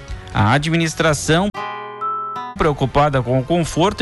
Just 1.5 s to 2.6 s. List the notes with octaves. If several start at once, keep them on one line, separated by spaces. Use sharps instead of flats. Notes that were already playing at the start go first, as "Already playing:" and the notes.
B2 G#3 G4
E6
B3